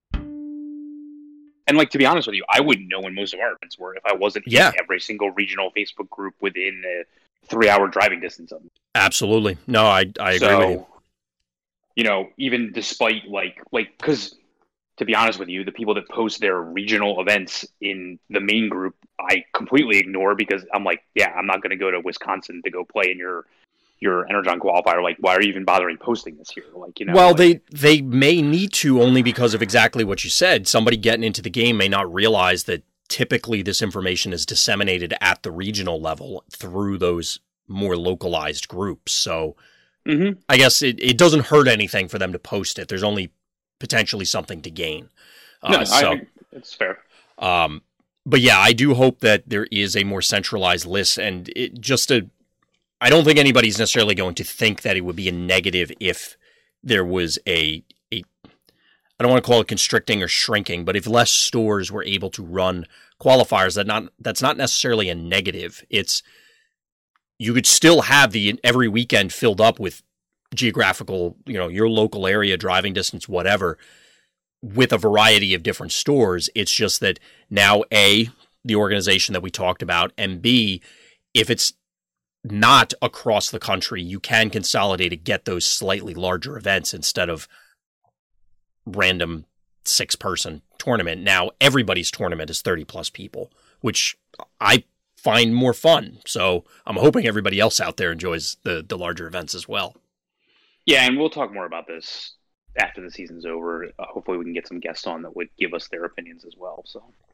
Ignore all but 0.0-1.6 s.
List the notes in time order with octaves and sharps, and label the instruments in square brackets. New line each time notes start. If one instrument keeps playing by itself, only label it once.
[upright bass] D4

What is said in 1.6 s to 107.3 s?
And like to be honest with you, I wouldn't know when most of our events were if I wasn't Yeah. in every single regional Facebook group within a three-hour driving distance of me. Absolutely. No, I I agree so, with you. You know, even despite like like because to be honest with you, the people that post their regional events in the main group, I completely ignore because I'm like, yeah, I'm not going to go to Wisconsin to go play in your your Energon qualifier. Like, why are you even bothering posting this here? Like, you know, well, like- they they may need to only because of exactly what you said. Somebody getting into the game may not realize that typically this information is disseminated at the regional level through those more localized groups. So Mhm. I guess it, it doesn't hurt anything for them to post it. There's only potentially something to gain. Uh, No, so, I, it's fair. um, but yeah, I do hope that there is a more centralized list, and it just a. I don't think anybody's necessarily going to think that it would be a negative if there was a a. I don't want to call it constricting or shrinking, but if less stores were able to run qualifiers, that not that's not necessarily a negative. It's you could still have the every weekend filled up with geographical, you know, your local area, driving distance, whatever, with a variety of different stores. It's just that now, A, the organization that we talked about, and B, if it's not across the country, you can consolidate and get those slightly larger events instead of random six person tournament. Now, everybody's tournament is 30 plus people, which I find more fun. So I'm hoping everybody else out there enjoys the, the larger events as well. Yeah, and we'll talk more about this after the season's over. Uh, hopefully, we can get some guests on that would give us their opinions as well. So,